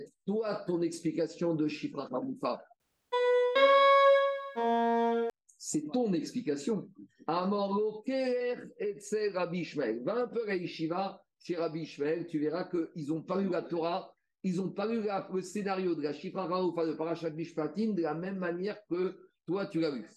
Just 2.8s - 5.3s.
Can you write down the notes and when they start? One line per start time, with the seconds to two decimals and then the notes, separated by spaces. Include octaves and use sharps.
3.13 B4
3.56 C#5
4.57 A#3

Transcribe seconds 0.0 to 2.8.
toi ton explication de Shifra Raoufa,